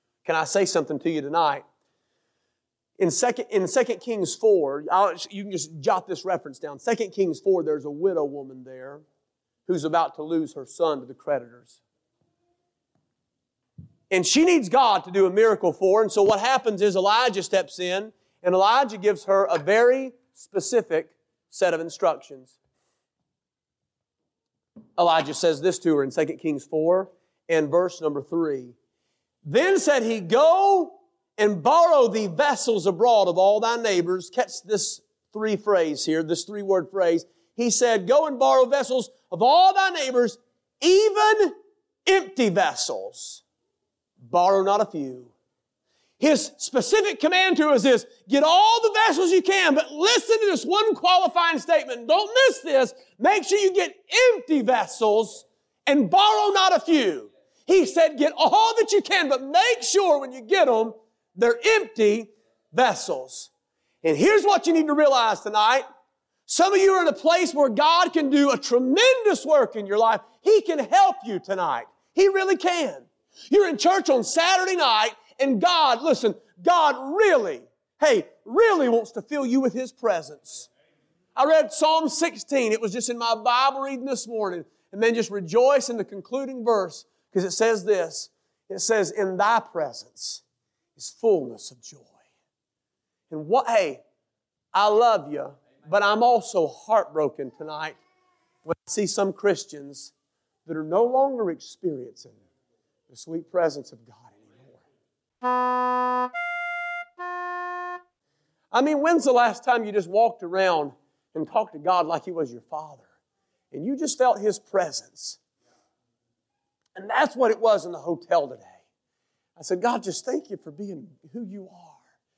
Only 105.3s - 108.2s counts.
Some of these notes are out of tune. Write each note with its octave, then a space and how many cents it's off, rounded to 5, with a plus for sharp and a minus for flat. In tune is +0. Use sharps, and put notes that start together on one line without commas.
B3 +25
F5 +0
F4 +35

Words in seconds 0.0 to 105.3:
Can I say something to you tonight? In second, in second Kings 4, I'll, you can just jot this reference down. 2 Kings 4, there's a widow woman there who's about to lose her son to the creditors. And she needs God to do a miracle for her. And so what happens is Elijah steps in, and Elijah gives her a very specific set of instructions. Elijah says this to her in 2 Kings 4 and verse number 3. Then said he, Go and borrow thee vessels abroad of all thy neighbors. Catch this three phrase here, this three word phrase. He said, Go and borrow vessels of all thy neighbors, even empty vessels. Borrow not a few. His specific command to us is get all the vessels you can, but listen to this one qualifying statement. Don't miss this. Make sure you get empty vessels and borrow not a few. He said, get all that you can, but make sure when you get them, they're empty vessels. And here's what you need to realize tonight. Some of you are in a place where God can do a tremendous work in your life. He can help you tonight. He really can. You're in church on Saturday night and God, listen, God really, hey, really wants to fill you with His presence. I read Psalm 16. It was just in my Bible reading this morning. And then just rejoice in the concluding verse because it says this. It says, In thy presence is fullness of joy. And what, hey, I love you, but I'm also heartbroken tonight when I see some Christians that are no longer experiencing the sweet presence of God anymore.